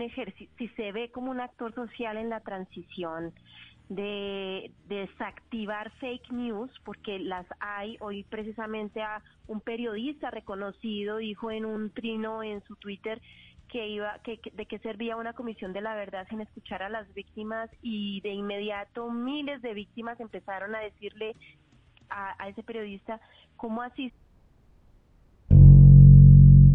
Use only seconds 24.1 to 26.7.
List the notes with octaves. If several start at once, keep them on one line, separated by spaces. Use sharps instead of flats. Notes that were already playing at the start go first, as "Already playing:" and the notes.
F#1